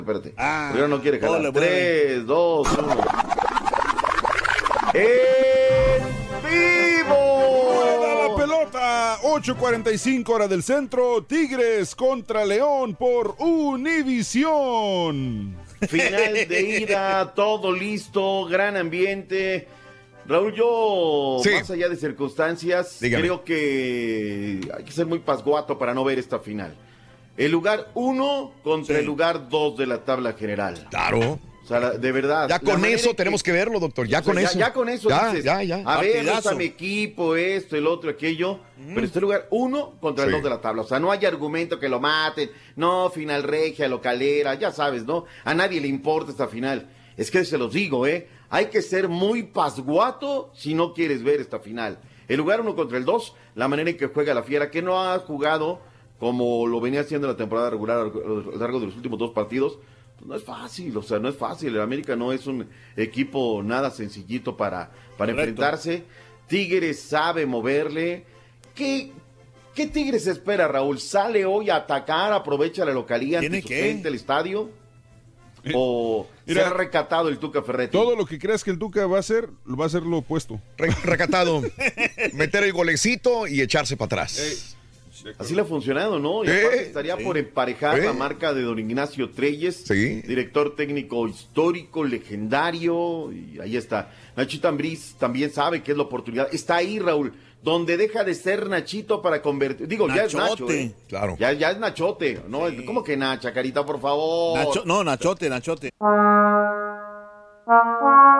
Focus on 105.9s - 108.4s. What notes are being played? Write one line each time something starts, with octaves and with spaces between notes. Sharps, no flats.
G#3
A#3
C#4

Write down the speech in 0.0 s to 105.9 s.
espérate. Ah, Primero no quiere jalar. Tres, dos, uno. ¡En ¡Rueda la vivo! Pelota! 8.45 hora del centro. Tigres contra León por Univisión. Final de ida, todo listo, gran ambiente. Raúl, yo, Sí. más allá de circunstancias, Dígame. creo que hay que ser muy pasguato para no ver esta final. El lugar uno contra Sí. el lugar dos de la tabla general. Claro. Sea, de verdad. Ya con eso que- tenemos que verlo, doctor. Ya o sea, con eso. Ya, con eso Ya, dices, ya, ya. a ver, está mi equipo, esto, el otro, aquello. Pero este lugar, uno contra el dos de la tabla. O sea, no hay argumento que lo maten. No, final regia, localera, ya sabes, ¿no? A nadie le importa esta final. Es que se los digo, ¿eh? Hay que ser muy pasguato si no quieres ver esta final. El lugar uno contra el dos, la manera en que juega la fiera, que no ha jugado como lo venía haciendo en la temporada regular a lo largo de los últimos dos partidos, no es fácil, o sea, no es fácil. El América no es un equipo nada sencillito para, para Correcto. enfrentarse. Tigres sabe moverle. ¿Qué, ¿Qué Tigres espera, Raúl? ¿Sale hoy a atacar, aprovecha la localía ante ¿Tiene su que? gente, el estadio? ¿O mira, será recatado el Tuca Ferretti? Todo lo que creas que el Tuca va a hacer, lo va a hacer lo opuesto. recatado. Meter el golecito y echarse para atrás. Así le ha funcionado, ¿no? Y aparte estaría por emparejar la marca de don Ignacio Treyes, Sí. director técnico histórico, legendario, y ahí está. Nachito Ambriz también sabe que es la oportunidad. Está ahí, Raúl, donde deja de ser Nachito para convertir. Digo, ya es Nacho, Nachote. ¿eh? Claro. Ya, ya es Nachote, ¿no? ¿Cómo que Nacha, carita, por favor? Nacho- no, Nachote, Nachote.